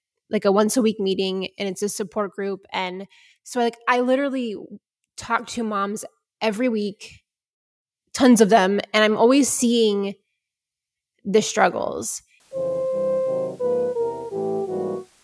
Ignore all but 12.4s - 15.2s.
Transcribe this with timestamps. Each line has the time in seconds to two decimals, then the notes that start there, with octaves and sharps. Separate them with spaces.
12.53 F2 C#3 E3 C5
12.90 G2 E3 G3
13.24 C3 D#3 F#3
13.60 G#2 F3 A#3 B4
13.95 E2 C3 E3 A#4
14.31 A2 E3 A3 G4
14.66 G#2 E3 G3 A#3 F#4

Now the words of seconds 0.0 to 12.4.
like a once a week meeting and it's a support group. And so like I literally talk to moms every week, tons of them, and I'm always seeing the struggles